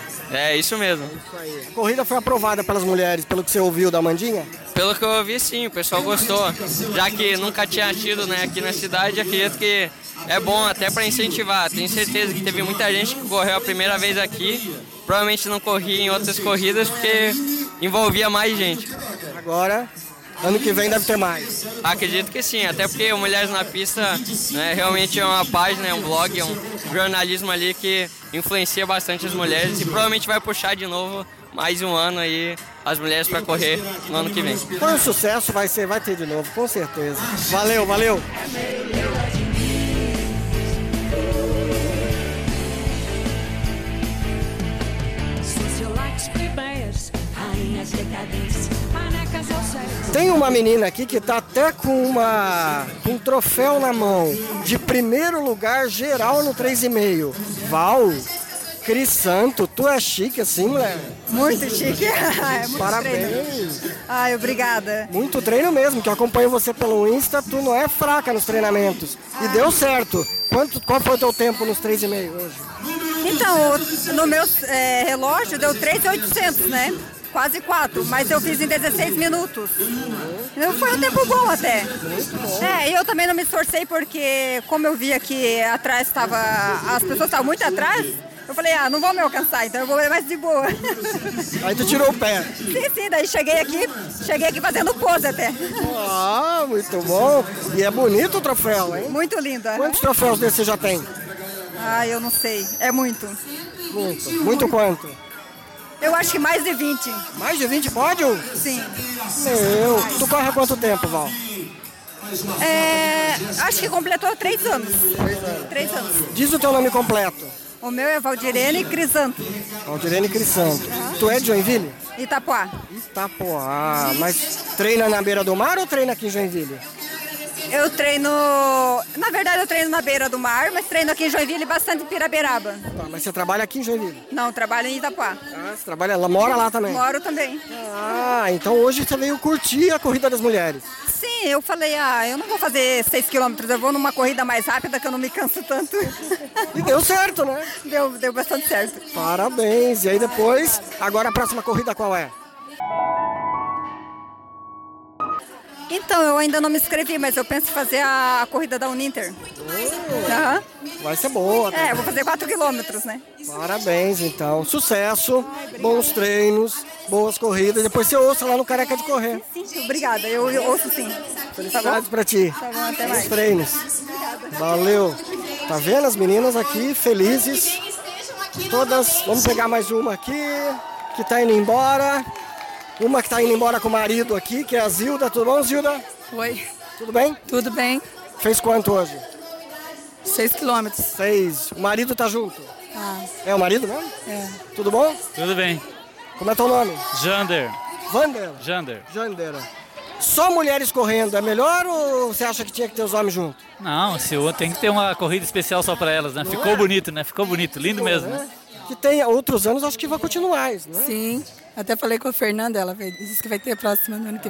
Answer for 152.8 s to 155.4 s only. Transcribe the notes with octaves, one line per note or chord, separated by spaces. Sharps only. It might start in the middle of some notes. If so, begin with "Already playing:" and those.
Already playing: F#5 G#5 B5
E5
F#5
B5
A5
B5
C#6
D#6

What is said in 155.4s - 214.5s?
Então, eu ainda não me inscrevi, mas eu penso em fazer a, corrida da Uninter. Aham. Vai ser boa. tá? É, eu vou fazer 4 quilômetros, né? Parabéns, então. Sucesso, bons treinos, boas corridas. Depois você ouça lá no Careca de Correr. Sim, obrigada, eu, eu ouço sim. Felicidades pra ti. Tá bom, até mais. treinos. Valeu. Tá vendo as meninas aqui, felizes. Todas. Vamos pegar mais uma aqui, que tá indo embora. Uma que tá indo embora com o marido aqui, que é a Zilda. Tudo bom, Zilda? Oi, Tudo bem? tudo bem? Fez quanto hoje? Seis quilômetros. Seis. O marido tá junto? Ah, É o marido mesmo? é. Tudo bom? Tudo bem. Como é teu nome? Jander. Vander? Jander. Jander. Só mulheres correndo é melhor ou você acha que tinha que ter os homens junto? Não, se o- tem que ter uma corrida especial só pra elas, né? Ficou é? bonito, né? Ficou bonito, lindo mesmo, né? Que tem outros anos, acho que vai continuar isso, né? Sim, até falei com a Fernanda, ela disse que vai ter a próxima no ano que